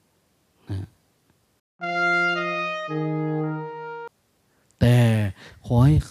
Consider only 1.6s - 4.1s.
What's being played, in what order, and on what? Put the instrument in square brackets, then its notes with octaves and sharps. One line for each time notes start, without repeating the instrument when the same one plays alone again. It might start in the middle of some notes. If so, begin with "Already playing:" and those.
[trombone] F3 [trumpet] F5
[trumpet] D#5
[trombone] D#3 [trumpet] G#4
[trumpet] A#4